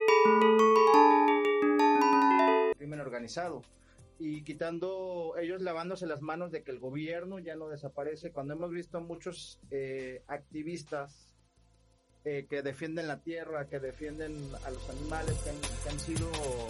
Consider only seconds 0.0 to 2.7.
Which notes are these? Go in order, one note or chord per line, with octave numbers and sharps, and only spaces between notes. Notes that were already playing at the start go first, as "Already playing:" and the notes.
Already playing: A4
G#4 B5
A3
A4
A4 C#6
G#4 B5
G#5
D4 A5
G#4
G#4
G#4
D4
G#4 A5
C#4
B5
C#4 B5
A5
F#4
E5
A4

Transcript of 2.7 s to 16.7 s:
crimen organizado. Y quitando, ellos lavándose las manos de que el gobierno ya no desaparece. Cuando hemos visto muchos eh, activistas eh, que defienden la tierra, que defienden a los animales que han, sido